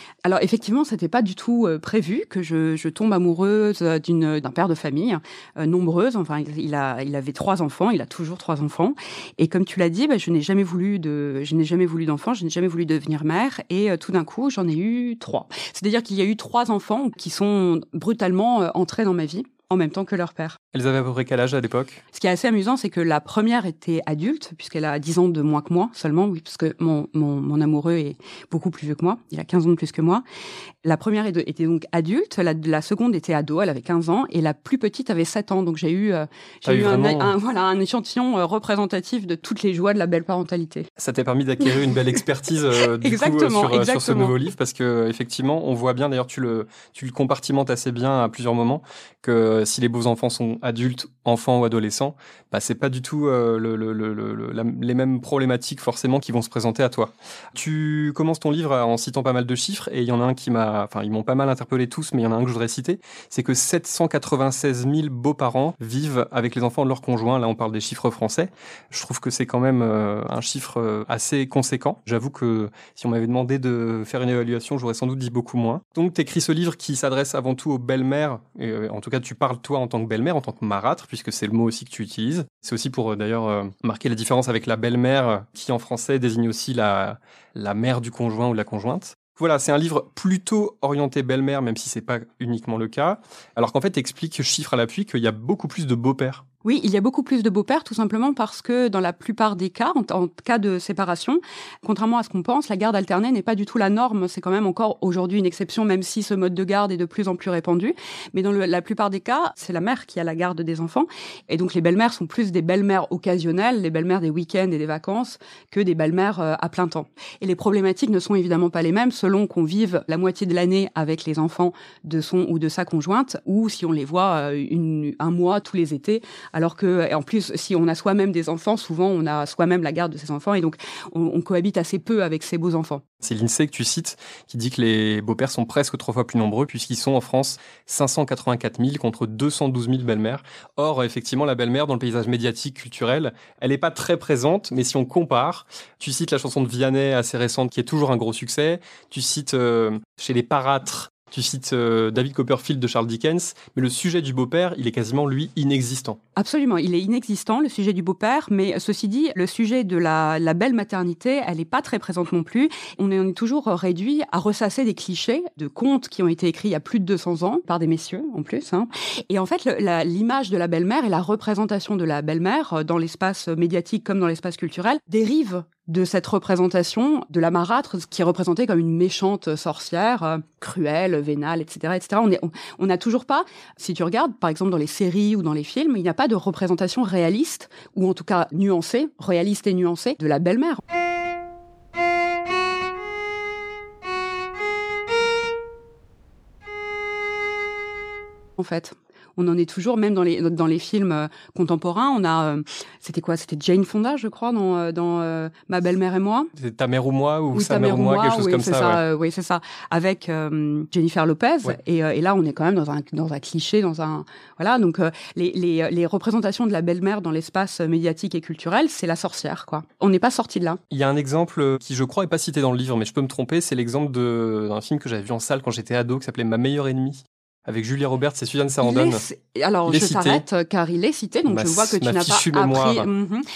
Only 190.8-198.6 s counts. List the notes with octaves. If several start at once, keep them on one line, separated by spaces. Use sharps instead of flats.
F4
F4
F#4
G#4
F#4
G#4
A#4
G#4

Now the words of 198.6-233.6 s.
en fait On en est toujours, même dans les dans les films euh, contemporains, on a, euh, c'était quoi? C'était Jane Fonda, je crois, dans euh, dans Ma belle-mère et moi. C'est ta mère ou moi ou sa mère, ou moi, quelque chose oui, comme ça. ça oui, c'est ça. Avec Jennifer Lopez. Et, et, là, on est quand même dans un dans un cliché, dans un voilà. Donc les les les représentations de la belle-mère dans l'espace médiatique et culturel, c'est la sorcière, quoi. On n'est pas sorti de là. Il y a un exemple qui, je crois, est pas cité dans le livre, mais je peux me tromper. C'est l'exemple d'un film que j'avais vu en salle quand j'étais ado, qui s'appelait Ma meilleure ennemie avec Julia Roberts et Suzanne Sarandon. Alors je s'arrête euh, car il est cité, donc je vois que tu n'as pas appris. Mhm.